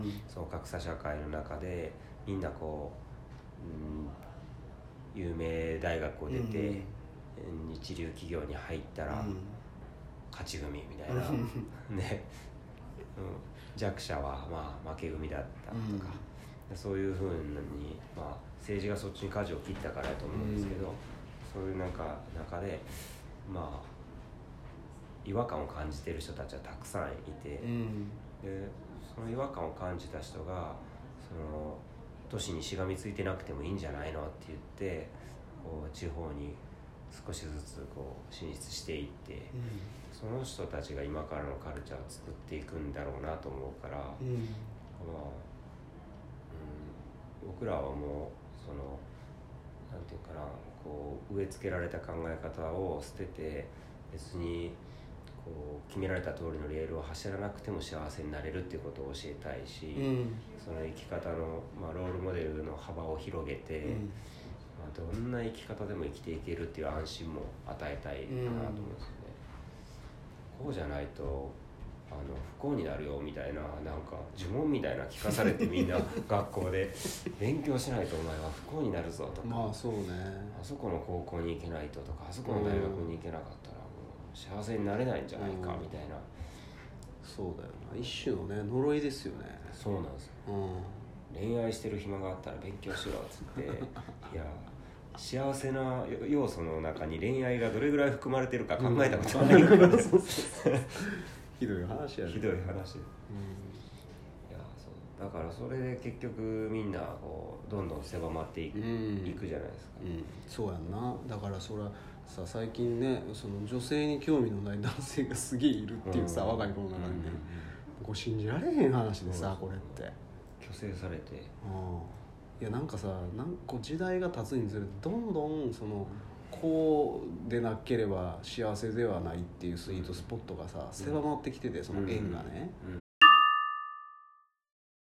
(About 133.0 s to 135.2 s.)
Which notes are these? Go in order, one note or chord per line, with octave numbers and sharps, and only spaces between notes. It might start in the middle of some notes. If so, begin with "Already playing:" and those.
D6 D#6 A6 F7